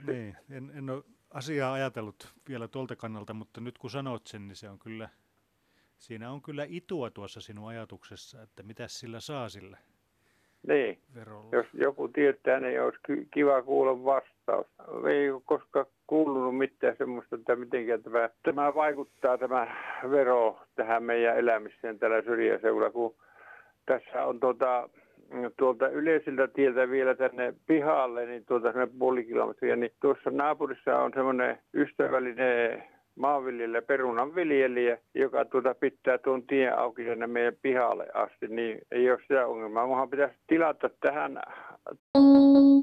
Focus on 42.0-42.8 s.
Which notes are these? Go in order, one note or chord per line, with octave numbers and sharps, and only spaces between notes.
C#4
C#4
C#4